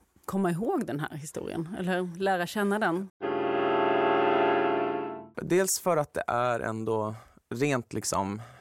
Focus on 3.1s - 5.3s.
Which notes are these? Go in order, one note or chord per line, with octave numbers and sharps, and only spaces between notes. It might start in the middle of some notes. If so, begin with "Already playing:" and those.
G2 C#3 A3 E4 F4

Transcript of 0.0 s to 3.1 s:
komma ihåg den här historien eller lära känna den?